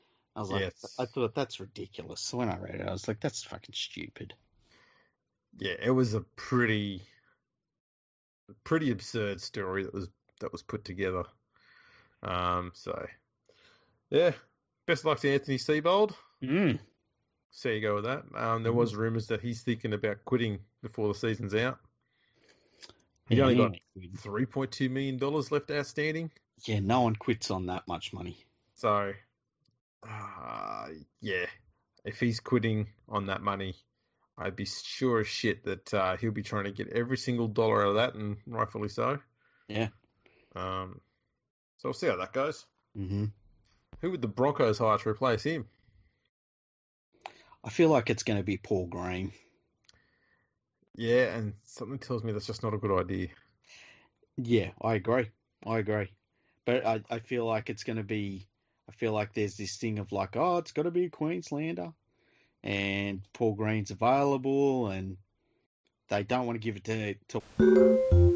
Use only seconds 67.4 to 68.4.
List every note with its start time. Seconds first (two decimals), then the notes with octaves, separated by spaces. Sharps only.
67.60 A3 F#4 G4
67.76 C5
68.12 F2 F4